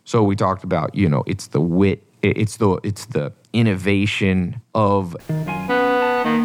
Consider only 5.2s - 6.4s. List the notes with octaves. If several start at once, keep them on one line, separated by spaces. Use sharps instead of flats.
D#3
F#2 F4 G#5
B3 C#4
A5
D#3 A#3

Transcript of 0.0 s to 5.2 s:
So we talked about, you know, it's the wit, it's the it's the innovation of